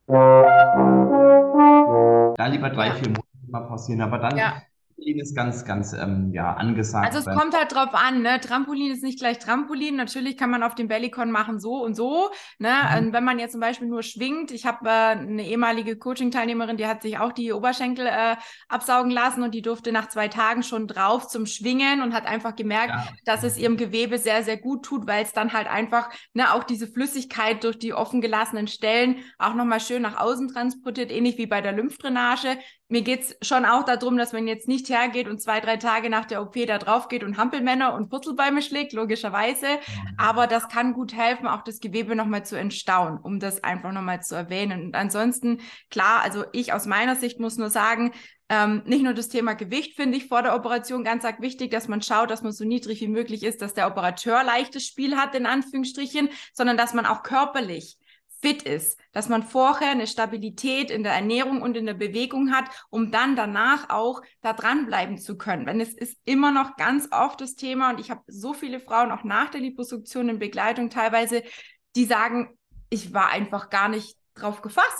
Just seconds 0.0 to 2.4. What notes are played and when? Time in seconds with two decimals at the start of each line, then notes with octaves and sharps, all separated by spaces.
0.11 C3
0.44 F5
0.75 C2
1.09 C#4
1.54 D4
1.89 A#2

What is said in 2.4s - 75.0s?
Da lieber drei, ja. vier Monate mal pausieren. Aber dann ja. Trampolin ist ganz, ganz ähm, ja, angesagt. Also es kommt halt drauf an, ne? Trampolin ist nicht gleich Trampolin. Natürlich kann man auf dem Bellycon machen so und so. Ne? Mhm. Ähm, wenn man jetzt zum Beispiel nur schwingt, ich habe äh, eine ehemalige Coaching-Teilnehmerin, die hat sich auch die Oberschenkel äh, absaugen lassen und die durfte nach zwei Tagen schon drauf zum Schwingen und hat einfach gemerkt, ja. dass es ihrem Gewebe sehr, sehr gut tut, weil es dann halt einfach ne, auch diese Flüssigkeit durch die offen gelassenen Stellen auch nochmal schön nach außen transportiert, ähnlich wie bei der Lymphdrainage. Mir geht's schon auch darum, dass man jetzt nicht hergeht und zwei, drei Tage nach der OP da drauf geht und Hampelmänner und Purzelbäume schlägt, logischerweise. Mhm. Aber das kann gut helfen, auch das Gewebe nochmal zu entstauen, um das einfach nochmal zu erwähnen. Und ansonsten, klar, also ich aus meiner Sicht muss nur sagen, ähm, nicht nur das Thema Gewicht finde ich vor der Operation ganz arg wichtig, dass man schaut, dass man so niedrig wie möglich ist, dass der Operateur leichtes Spiel hat, in Anführungsstrichen, sondern dass man auch körperlich fit ist, dass man vorher eine Stabilität in der Ernährung und in der Bewegung hat, um dann danach auch da dranbleiben zu können. Wenn es ist immer noch ganz oft das Thema und ich habe so viele Frauen auch nach der Liposuktion in Begleitung teilweise, die sagen, ich war einfach gar nicht drauf gefasst.